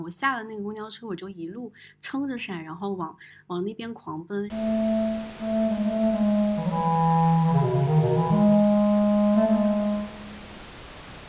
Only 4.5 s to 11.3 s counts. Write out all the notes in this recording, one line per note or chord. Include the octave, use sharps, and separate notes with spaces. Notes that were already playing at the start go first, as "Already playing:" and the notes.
Already playing: A3
A3
G#3
A3
A3
G#3
E3
F#3
E3
E3
C#3
B2
C#3
D#3
B2
D#3
E3
G#3
A3
G#3